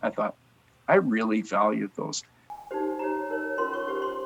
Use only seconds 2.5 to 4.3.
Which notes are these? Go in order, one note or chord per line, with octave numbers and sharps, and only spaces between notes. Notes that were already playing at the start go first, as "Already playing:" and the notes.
Already playing: G#5
D#4 G4 C5
D#4 G4 C#5 A#5
D#4 A#4 C#5
C#4 F4 A#4 C#5 C6
C#6
C#4 G4 C5 C#6
C6